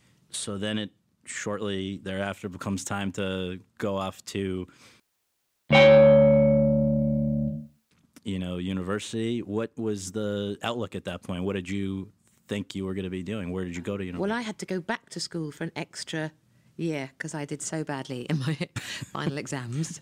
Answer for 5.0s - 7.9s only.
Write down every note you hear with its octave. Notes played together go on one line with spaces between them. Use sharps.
D2 C#5 G5